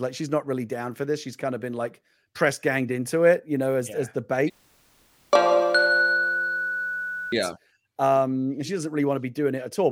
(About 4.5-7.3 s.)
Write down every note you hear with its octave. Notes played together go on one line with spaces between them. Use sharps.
F3 D5
F#6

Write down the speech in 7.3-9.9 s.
Yeah. Um, she doesn't really want to be doing it at all.